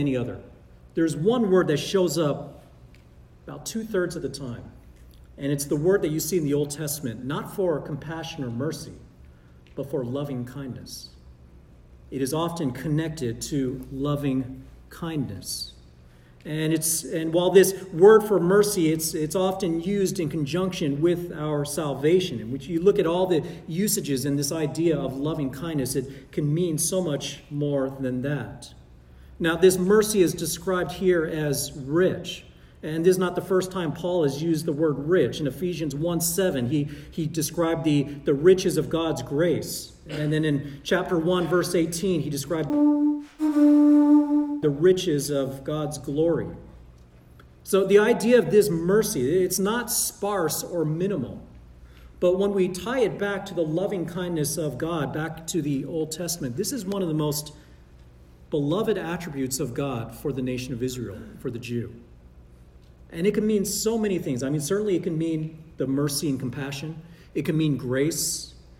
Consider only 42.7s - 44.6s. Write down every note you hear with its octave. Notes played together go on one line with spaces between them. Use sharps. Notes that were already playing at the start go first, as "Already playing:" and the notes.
Already playing: D4
D#4
D4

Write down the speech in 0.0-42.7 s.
any other. There's one word that shows up about two thirds of the time. And it's the word that you see in the Old Testament, not for compassion or mercy, but for loving kindness. It is often connected to loving kindness. And, it's, and while this word for mercy, it's, it's often used in conjunction with our salvation, in which you look at all the usages and this idea of loving kindness, it can mean so much more than that. Now, this mercy is described here as rich. And this is not the first time Paul has used the word rich. In Ephesians 1 7, he, he described the, the riches of God's grace. And then in chapter 1, verse 18, he described